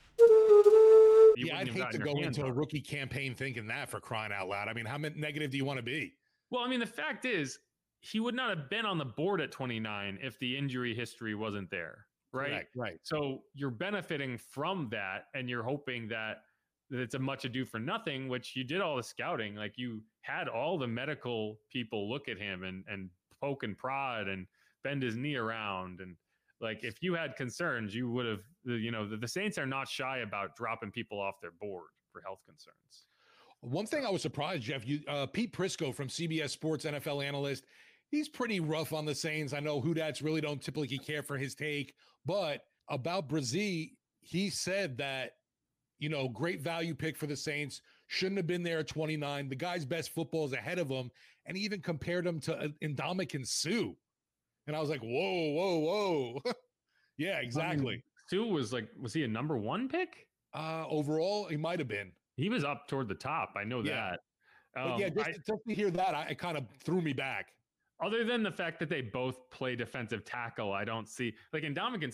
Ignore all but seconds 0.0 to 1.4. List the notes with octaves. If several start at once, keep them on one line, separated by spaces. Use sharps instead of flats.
A#4
A4
G#4
G#4
A4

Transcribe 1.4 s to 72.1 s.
You yeah, I'd hate to go into a rookie campaign thinking that for crying out loud. I mean, how negative do you want to be? Well, I mean, the fact is, he would not have been on the board at 29 if the injury history wasn't there, right? Correct, right. So you're benefiting from that, and you're hoping that it's a much ado for nothing. Which you did all the scouting, like you had all the medical people look at him and and poke and prod and bend his knee around and like if you had concerns you would have you know the, the saints are not shy about dropping people off their board for health concerns one thing I was surprised, Jeff, you uh, Pete Prisco from CBS Sports NFL analyst, he's pretty rough on the Saints. I know who that's really don't typically care for his take, but about Bresee, he said that you know, great value pick for the Saints. Shouldn't have been there at 29. The guy's best football is ahead of him. And he even compared him to uh, Ndamukong Suh. And I was like, whoa, whoa, whoa. yeah, exactly. I mean, Suh was like, was he a number one pick? Uh, overall, he might have been. He was up toward the top. I know yeah. that. Um, yeah, just, I, just, to hear that, I, it kind of threw me back. Other than the fact that they both play defensive tackle, I don't see like Ndamukong